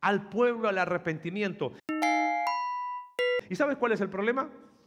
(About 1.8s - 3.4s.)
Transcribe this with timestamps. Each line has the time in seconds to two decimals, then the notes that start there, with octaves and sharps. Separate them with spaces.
1.89 D#4
2.02 F5 G#5 C7
2.47 B5
3.19 B4 B6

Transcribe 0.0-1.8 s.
al pueblo al arrepentimiento.